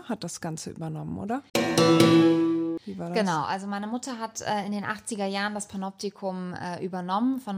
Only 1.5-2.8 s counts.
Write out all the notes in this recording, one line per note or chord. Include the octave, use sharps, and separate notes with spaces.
E2
E3
E3